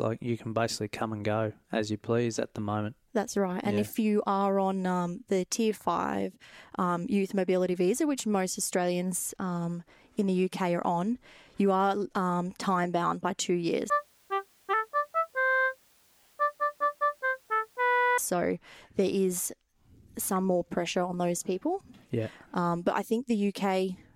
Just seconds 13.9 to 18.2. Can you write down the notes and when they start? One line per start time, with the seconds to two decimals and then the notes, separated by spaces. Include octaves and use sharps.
13.91 D5
14.31 G4
14.69 G4
14.74 A4
14.94 D5
15.15 E5
15.36 C5
16.40 D5
16.61 D5
16.82 D5
17.02 D5
17.23 C5
17.51 A4
17.79 B4